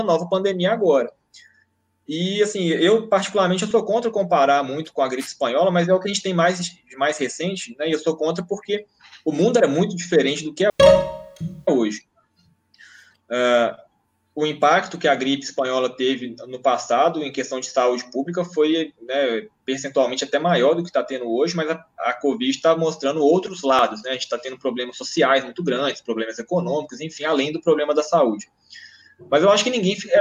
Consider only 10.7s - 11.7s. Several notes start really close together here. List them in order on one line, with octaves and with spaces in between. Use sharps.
C#5 A#5 D#5